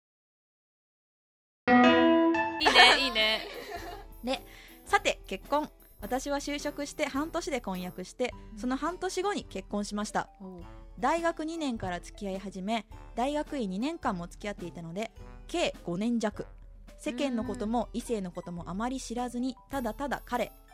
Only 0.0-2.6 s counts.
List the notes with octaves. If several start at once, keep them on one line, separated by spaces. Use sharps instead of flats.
B3
E4
A5